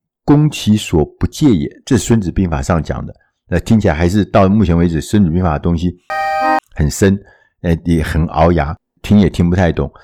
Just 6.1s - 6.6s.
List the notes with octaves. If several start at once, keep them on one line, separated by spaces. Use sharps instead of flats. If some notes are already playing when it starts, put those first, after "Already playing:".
Already playing: D#5 G5
C4 D#4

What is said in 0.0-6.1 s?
攻其所不戒也，这是《孙子兵法》上讲的。那听起来还是到目前为止，《孙子兵法》的东西